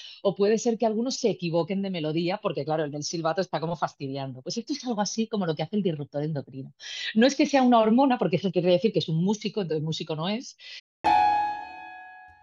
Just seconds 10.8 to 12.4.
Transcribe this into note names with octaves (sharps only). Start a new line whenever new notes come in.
F#5 G#5 A5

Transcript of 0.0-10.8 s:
o puede ser que algunos se equivoquen de melodía porque, claro, el del silbato está como fastidiando. Pues esto es algo así como lo que hace el disruptor endocrino. No es que sea una hormona, porque eso quiere decir que es un músico, entonces músico no es,